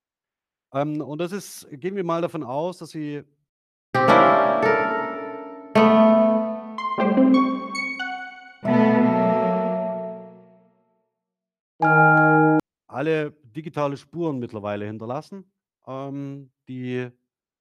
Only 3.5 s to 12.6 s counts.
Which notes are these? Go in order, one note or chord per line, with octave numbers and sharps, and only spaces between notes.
C4 G4
A#3 C#4 D4 E4
A4 A#4
A3 B3
C6
G3 A3 G4 C5
C4
C#6
C#7
F#5
B2 A3 B3 A4 E5
F#3 A#3
D#3 G#5 F6
G#5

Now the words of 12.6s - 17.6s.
alle digitale Spuren mittlerweile hinterlassen, ähm, die